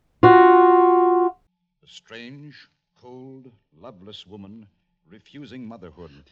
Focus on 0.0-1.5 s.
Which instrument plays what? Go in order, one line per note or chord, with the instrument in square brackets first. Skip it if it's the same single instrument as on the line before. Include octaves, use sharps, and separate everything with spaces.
[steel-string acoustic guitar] F4 F#4